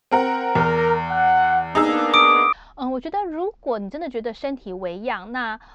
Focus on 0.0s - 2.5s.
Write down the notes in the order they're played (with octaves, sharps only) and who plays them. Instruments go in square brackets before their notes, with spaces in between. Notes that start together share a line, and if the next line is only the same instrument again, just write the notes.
[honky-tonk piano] C4 A#4 F#5
[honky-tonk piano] E2 [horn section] A#4
[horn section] F#5
[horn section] A#3 B3 D4 [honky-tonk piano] D#4 G#4 E6
[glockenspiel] D6 D#6 D7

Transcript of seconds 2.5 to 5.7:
嗯，我觉得如果你真的觉得身体为恙，那